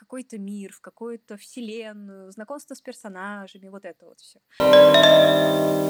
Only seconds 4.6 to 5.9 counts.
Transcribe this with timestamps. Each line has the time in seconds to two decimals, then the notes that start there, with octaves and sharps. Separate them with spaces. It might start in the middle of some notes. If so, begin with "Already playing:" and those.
Already playing: G2 D#3 G3 C4
4.73 D5
4.94 E5
5.03 D#5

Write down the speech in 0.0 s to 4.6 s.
какой-то мир, в какую-то вселенную, знакомство с персонажами, вот это вот все.